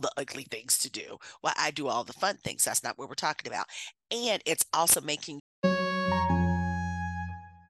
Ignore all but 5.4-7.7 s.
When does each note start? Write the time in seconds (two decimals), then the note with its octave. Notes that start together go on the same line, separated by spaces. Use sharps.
5.64 F#3 C#5
6.08 F2 A#5
6.30 F2 G#5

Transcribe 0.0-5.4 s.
the ugly things to do while I do all the fun things. That's not what we're talking about. And it's also making